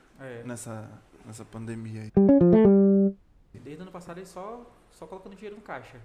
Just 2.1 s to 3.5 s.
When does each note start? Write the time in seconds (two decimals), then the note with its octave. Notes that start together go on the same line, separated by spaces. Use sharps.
2.17 G3
2.29 C#4
2.41 F3
2.53 A3
2.65 G3